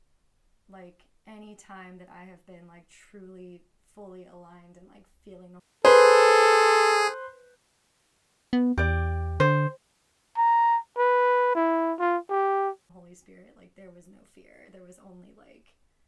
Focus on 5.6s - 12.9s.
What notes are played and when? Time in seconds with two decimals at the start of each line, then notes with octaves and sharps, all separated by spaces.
5.85 G#4 A4 B4 C5
8.53 B3
8.78 E2 G4 D5
9.40 D3 C5
10.37 A#5
10.98 B4
11.55 E4
11.99 F4
12.29 G4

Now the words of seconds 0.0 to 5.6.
like, any time that I have been, like, truly, fully aligned and, like, feeling the